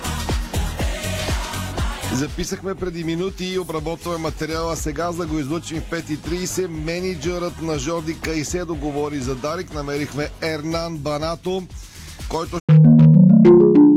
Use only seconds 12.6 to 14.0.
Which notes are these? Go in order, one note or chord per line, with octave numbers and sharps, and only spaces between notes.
D#3
A#3
D#3
F#3
A3
F4
G#4
D4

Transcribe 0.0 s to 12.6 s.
Записахме преди минути и обработваме материала сега, за да го излучим в 5.30. Менеджерът на Жорди Кайседо говори за Дарик. Намерихме Ернан Банато който